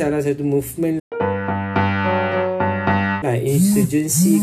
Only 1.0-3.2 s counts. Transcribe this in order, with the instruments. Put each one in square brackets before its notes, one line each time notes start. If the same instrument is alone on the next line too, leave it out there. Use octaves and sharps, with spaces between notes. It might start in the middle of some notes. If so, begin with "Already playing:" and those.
[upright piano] A#4
G2 B4
G2
G2
F#3
F#3
G2
G2